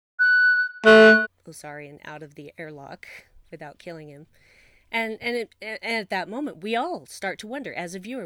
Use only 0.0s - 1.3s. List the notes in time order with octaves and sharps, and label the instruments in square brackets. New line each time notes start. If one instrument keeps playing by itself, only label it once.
[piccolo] F#6
[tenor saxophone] A3 [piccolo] F#6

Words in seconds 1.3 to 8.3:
Osaarian out of the airlock without killing him. And and, it, and at that moment, we all start to wonder, as a viewer,